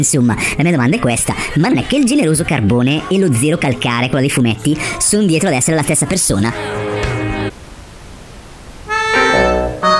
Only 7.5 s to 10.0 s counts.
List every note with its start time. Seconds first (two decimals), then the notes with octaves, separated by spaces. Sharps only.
8.89 A4
9.14 C4 G4 A#4
9.34 B1
9.83 F#3 D#5